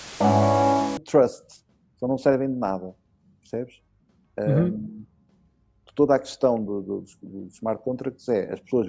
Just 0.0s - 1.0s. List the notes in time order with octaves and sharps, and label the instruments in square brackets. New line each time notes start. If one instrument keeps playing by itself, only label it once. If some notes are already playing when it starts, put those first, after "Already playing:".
[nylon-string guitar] G#2 E5 [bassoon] E3 [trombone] C#4 [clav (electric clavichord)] D4 F#5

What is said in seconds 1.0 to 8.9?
trust. Senão não servem de nada. Percebes? Uhum. Um, toda a questão do- do- dos smart contracts é as pessoas